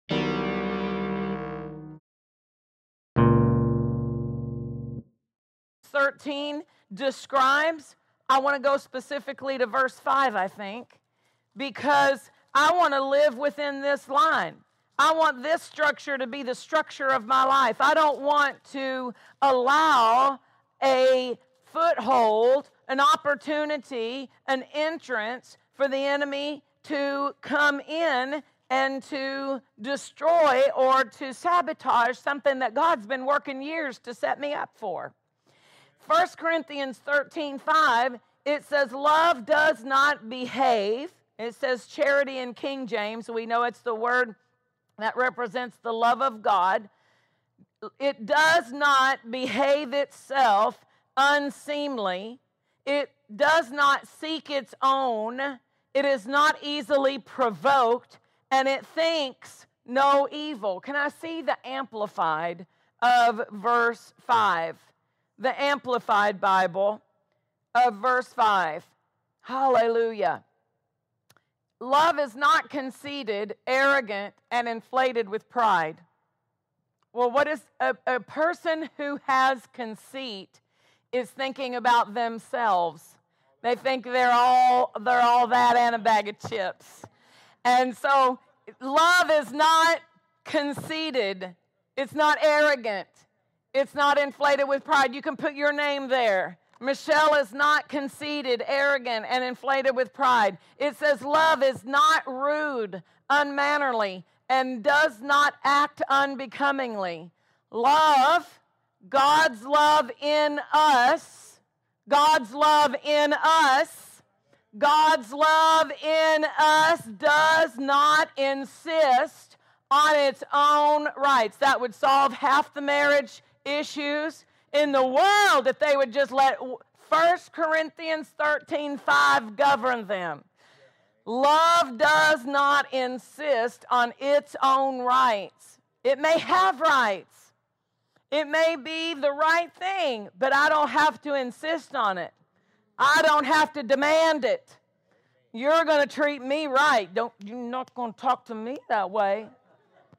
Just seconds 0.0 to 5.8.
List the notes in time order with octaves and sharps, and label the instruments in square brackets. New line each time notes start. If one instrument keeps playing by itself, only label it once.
[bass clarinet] C2 [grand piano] D#3 F#3 B3 [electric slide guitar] G3
[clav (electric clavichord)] C#2 A#2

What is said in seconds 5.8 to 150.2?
13 describes? I want to go specifically to verse 5, I think, because I want to live within this line. I want this structure to be the structure of my life. I don't want to allow a foothold, an opportunity, an entrance for the enemy to come in and to destroy or to sabotage something that God's been working years to set me up for. 1 Corinthians 13 5, it says, Love does not behave. It says charity in King James. We know it's the word that represents the love of God. It does not behave itself unseemly. It does not seek its own. It is not easily provoked, and it thinks no evil. Can I see the amplified of verse 5? The amplified Bible of verse 5. Hallelujah. Love is not conceited, arrogant, and inflated with pride. Well, what is a, a person who has conceit is thinking about themselves. They think they're all they're all that and a bag of chips. And so love is not conceited. It's not arrogant. It's not inflated with pride. You can put your name there. Michelle is not conceited, arrogant, and inflated with pride. It says love is not rude, unmannerly, and does not act unbecomingly. Love God's love in us, God's love in us, God's love in us does not insist on its own rights. That would solve half the marriage issues in the world if they would just let 1 Corinthians 13 5 govern them. Love does not insist on its own rights. It may have rights. It may be the right thing, but I don't have to insist on it. I don't have to demand it. You're going to treat me right. Don't you're not going to talk to me that way.